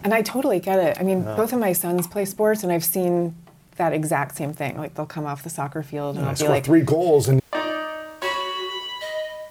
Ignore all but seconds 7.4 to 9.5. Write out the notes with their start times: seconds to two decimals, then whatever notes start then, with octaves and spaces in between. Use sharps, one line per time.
7.53 D#4 D5
8.22 F#4 C#5 B5
9.01 D#5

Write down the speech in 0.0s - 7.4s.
And I totally get it. I mean, both of my sons play sports, and I've seen that exact same thing. Like, they'll come off the soccer field and I I'll be like, three goals and